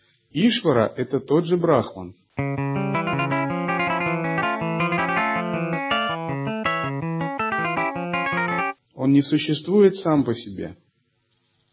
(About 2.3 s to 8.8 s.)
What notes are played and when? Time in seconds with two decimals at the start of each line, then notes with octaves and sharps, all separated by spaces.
2.39 C#3
2.58 C#3
2.76 G3
2.94 E3 E4
3.07 F4
3.13 C#3
3.19 F4
3.31 C#4 E4
3.50 F3
3.68 C#4 G4
3.79 F4
3.87 F3 E4
4.00 F4
4.06 E3
4.24 C#4
4.38 G4
4.42 A3 F4
4.61 E3
4.80 F3 F4
4.92 F4
4.98 C#4 E4 G4
5.09 G4
5.16 A3 F4 A4
5.36 F3
5.53 E3
5.73 C#4
5.91 A3 D5 F5
6.09 E3
6.29 C#3
6.47 A3
6.65 E3 C#5 E5
6.84 C#3
7.02 E3
7.21 C#4
7.39 A3 A4
7.52 G4
7.58 E3
7.65 F4
7.77 C#4 E4 G4
7.96 F3
8.13 C#4 F4
8.26 C#5
8.32 F3 A#4
8.48 C#4 A4
8.58 G4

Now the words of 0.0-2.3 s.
Ишвара– это тот же Брахман.